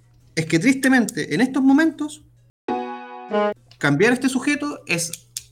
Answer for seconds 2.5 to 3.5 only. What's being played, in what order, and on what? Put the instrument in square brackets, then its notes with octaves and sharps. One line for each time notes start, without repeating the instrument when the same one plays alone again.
[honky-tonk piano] B3 F#4 G#5
[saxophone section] G#3 [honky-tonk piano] A3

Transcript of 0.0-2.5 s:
es que tristemente en estos momentos